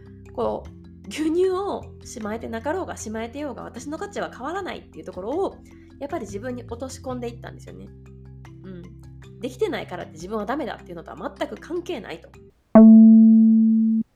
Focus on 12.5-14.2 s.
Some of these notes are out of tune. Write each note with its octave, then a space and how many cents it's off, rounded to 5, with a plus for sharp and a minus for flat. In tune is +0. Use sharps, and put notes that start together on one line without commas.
A3 +20